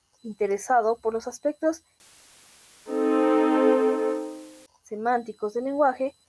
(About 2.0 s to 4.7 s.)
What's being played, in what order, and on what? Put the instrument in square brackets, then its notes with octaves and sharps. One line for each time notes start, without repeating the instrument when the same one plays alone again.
[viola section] C4 D#4 A4